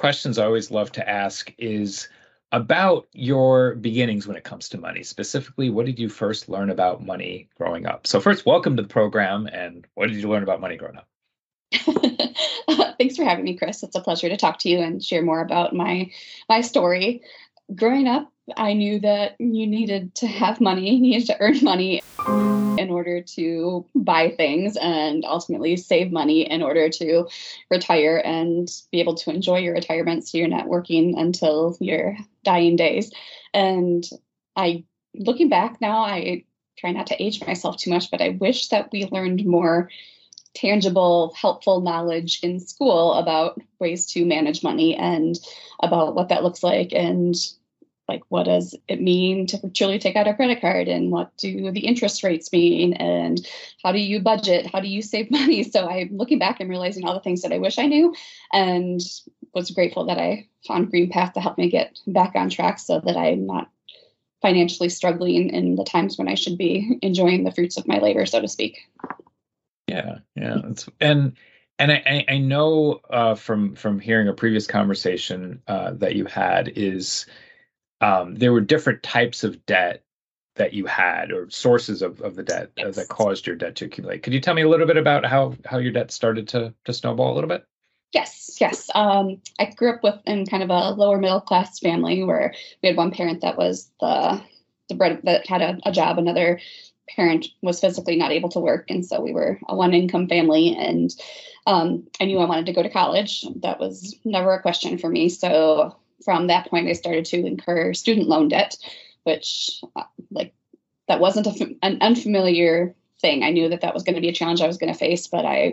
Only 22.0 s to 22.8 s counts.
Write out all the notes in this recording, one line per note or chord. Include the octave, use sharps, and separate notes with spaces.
D6
C3 G#3 C5 C6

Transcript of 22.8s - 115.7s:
in order to buy things and ultimately save money in order to retire and be able to enjoy your retirement so you're not working until your dying days. And I, looking back now, I try not to age myself too much, but I wish that we learned more tangible, helpful knowledge in school about ways to manage money and about what that looks like and like what does it mean to truly take out a credit card? And what do the interest rates mean? And how do you budget? How do you save money? So i'm looking back and realizing all the things that i wish i knew and was grateful that i found greenpath to help me get back on track so that i'm not financially struggling in the times when i should be enjoying the fruits of my labor so to speak. Yeah yeah and and I, I know uh, from from hearing a previous conversation uh, that you had is um, there were different types of debt that you had or sources of, of the debt uh, that caused your debt to accumulate. Could you tell me a little bit about how how your debt started to to snowball a little bit? Yes, yes. Um, I grew up with in kind of a lower middle class family where we had one parent that was the the bread that had a, a job, another parent was physically not able to work, and so we were a one income family. And um, I knew I wanted to go to college. That was never a question for me. So from that point, I started to incur student loan debt, which, uh, like, that wasn't a, an unfamiliar thing. I knew that that was going to be a challenge I was going to face, but I